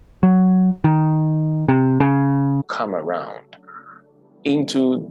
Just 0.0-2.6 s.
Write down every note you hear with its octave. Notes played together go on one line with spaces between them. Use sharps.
F#3
D#3
C3
C#3